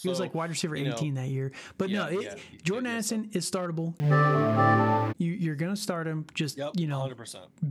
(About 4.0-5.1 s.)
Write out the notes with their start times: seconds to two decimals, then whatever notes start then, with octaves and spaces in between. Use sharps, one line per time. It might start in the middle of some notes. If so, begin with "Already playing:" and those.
Already playing: D3
4.10 C4 G4 D5
4.33 A2 A3
4.55 C4 G4 D5
4.78 D4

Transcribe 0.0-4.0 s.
he was like wide receiver you know, 18 that year. But no, it, yeah, Jordan Addison is startable.